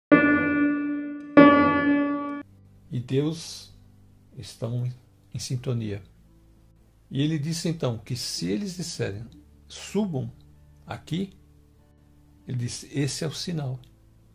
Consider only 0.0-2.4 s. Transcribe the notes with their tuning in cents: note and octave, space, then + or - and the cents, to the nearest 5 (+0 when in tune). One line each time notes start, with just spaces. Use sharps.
D4 -15
D4 -40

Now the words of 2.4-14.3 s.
e Deus estão em sintonia. E ele disse então que se eles disserem subam aqui, ele disse esse é o sinal.